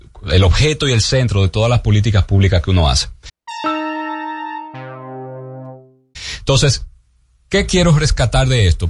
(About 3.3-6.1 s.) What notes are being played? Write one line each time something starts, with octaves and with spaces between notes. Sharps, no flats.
A5 A#5
D#4 E6
C3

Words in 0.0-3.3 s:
el objeto y el centro de todas las políticas públicas que uno hace.